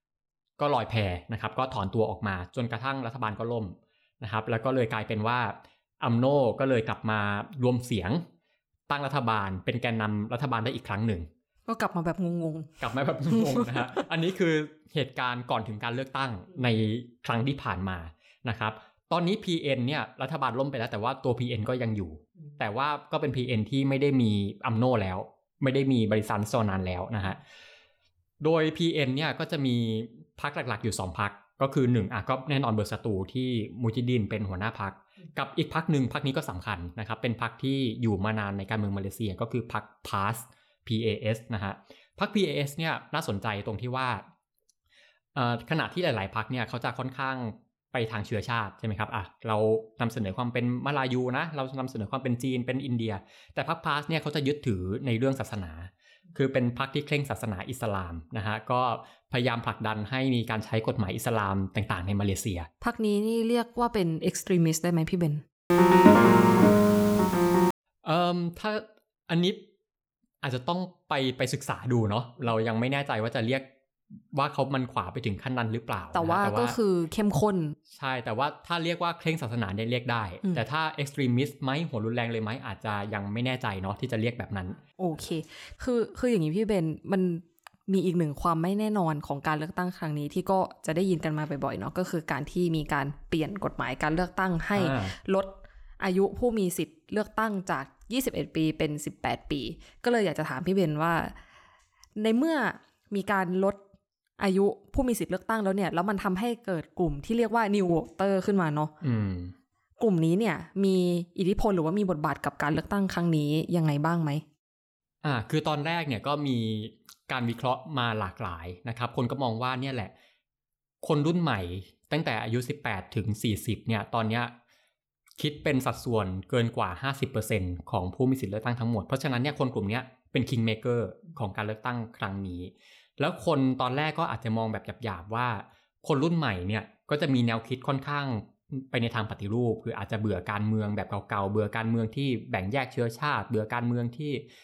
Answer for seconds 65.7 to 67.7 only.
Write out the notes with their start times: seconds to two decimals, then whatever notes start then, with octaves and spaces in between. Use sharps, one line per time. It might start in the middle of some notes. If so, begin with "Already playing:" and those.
Already playing: F3
65.78 F#3
65.91 F#3
66.06 G#2 G#3
66.15 A#2 A#3
66.25 F#3
66.57 F#3
66.62 G#2 G#3
67.19 F#3
67.33 F3
67.54 F#3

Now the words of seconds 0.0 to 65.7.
ก็ลอยแพนะครับก็ถอนตัวออกมา จนกระทั่งรัฐบาลก็ล่มนะครับ แล้วก็เลยกลายเป็นว่าอัมโนก็เลยกลับมารวมเสียงตั้งรัฐบาลเป็นแกนนำรัฐบาลได้อีกครั้งหนึ่งก็กลับมาแบบงงๆ กลับมาแบบงงๆนะฮะ อันนี้คือเหตุการณ์ก่อนถึงการเลือกตั้งในครั้งที่ผ่านมานะครับ ตอนนี้ PN เนี่ยรัฐบาลล่มไปแล้วแต่ว่าตัว PN ก็ยังอยู่ แต่ว่าก็เป็น PN ที่ไม่ได้มี อัมโนแล้วไม่ได้มีบริษัทโซนานแล้วนะฮะ โดย PN เนี่ยก็จะมี พักหลักๆอยู่ 2พัก ก็คือ1อะก็แน่นอนเบอร์สตูที่ มูจิดินเป็นหัวหน้าพัก กับอีกพักหนึ่งพักนี้ก็สำคัญนะครับเป็นพักที่อยู่มานานในการเมืองมาเลเซียก็คือพัก PAS PAS นะฮะ พัก PAS เนี่ยน่าสนใจตรงที่ว่า ขณะที่หลาย ๆพักเนี่ยเขาจะค่อนข้างไปทางเชื้อชาติใช่ไหมครับอะเรานำเสนอความเป็นมาลายูนะ เรานำเสนอความเป็นจีนเป็นอินเดีย แต่พรรค PAS เนี่ยเขาจะยึดถือในเรื่องศาสนา คือเป็นพรรคที่เคร่งศาสนาอิสลามนะฮะก็ พยายามผลักดันให้มีการใช้กฎหมายอิสลามต่างๆ ในมาเลเซียพรรคนี้นี่เรียกว่าเป็น extremist ได้ไหมพี่เบน